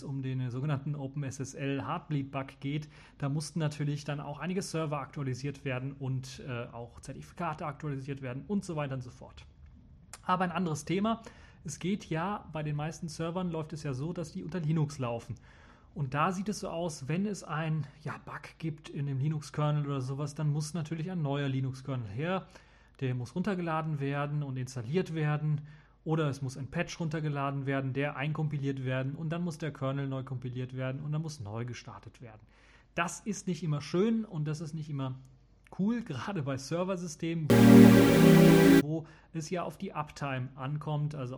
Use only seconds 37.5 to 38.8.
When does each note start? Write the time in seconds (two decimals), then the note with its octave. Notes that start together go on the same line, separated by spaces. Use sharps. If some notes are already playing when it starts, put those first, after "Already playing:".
Already playing: A#2 G3 A#3 C#4 G4
37.86 E3 G3 C#4 G4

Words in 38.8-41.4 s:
wo es ja auf die Uptime ankommt, also